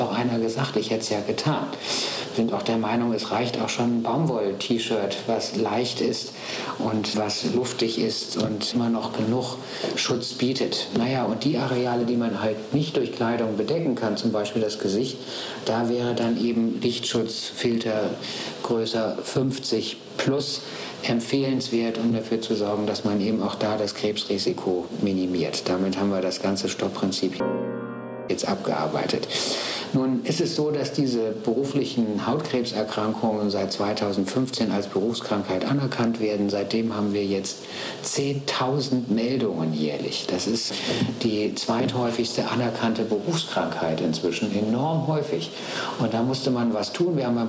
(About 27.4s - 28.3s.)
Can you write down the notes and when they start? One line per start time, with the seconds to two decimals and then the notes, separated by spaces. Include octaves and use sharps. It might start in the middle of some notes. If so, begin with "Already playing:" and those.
Already playing: B2 G3 A#3 C#4 A#4 C5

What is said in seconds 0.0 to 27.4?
doch einer gesagt, ich hätte es ja getan. Sind auch der Meinung, es reicht auch schon ein Baumwoll-T-Shirt, was leicht ist und was luftig ist und immer noch genug Schutz bietet. Naja, und die Areale, die man halt nicht durch Kleidung bedecken kann, zum Beispiel das Gesicht, da wäre dann eben Lichtschutzfilter größer 50 plus empfehlenswert, um dafür zu sorgen, dass man eben auch da das Krebsrisiko minimiert. Damit haben wir das ganze Stoppprinzip